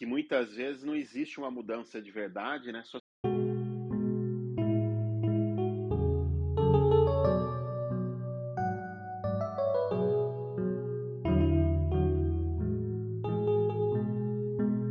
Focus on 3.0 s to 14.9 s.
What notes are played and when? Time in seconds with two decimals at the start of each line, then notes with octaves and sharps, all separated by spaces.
3.24 B2 G#3 F#4
3.91 B2 G#3
4.57 A2 G#3 E4
5.23 A2 G#3 E4
5.58 F#4
5.90 E2 C#3 F#3 G#4
6.57 E2 C#3 F#3 A4
6.74 G#4
6.91 A4
7.07 C#5
7.24 B2 F#3 D5
7.90 B2 F#3
8.57 G#2 F#3 F#5
9.24 G#2 F#3 D5
9.41 E5
9.58 C#5
9.74 B4
9.91 B2 F#3 G#4
10.58 B2 F#3
11.25 E2 D3 F#3 E4
11.41 E4
11.91 E2 D3 F#3 F#4
12.58 A2 E3 G#3
13.24 A2 E3 G#3 G#4
13.47 G#4
13.69 G#4
13.92 B2 G#3
14.59 B2 G#3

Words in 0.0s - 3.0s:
muitas vezes não existe uma mudança de verdade, né? Só